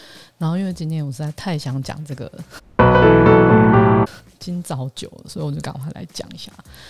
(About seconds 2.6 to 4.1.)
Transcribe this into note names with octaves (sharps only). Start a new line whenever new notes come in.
B1 B4
B4
E3 A4
B1 A4
A2 A4
A2 G4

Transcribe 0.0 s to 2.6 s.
然后因为今天我实在太想讲这个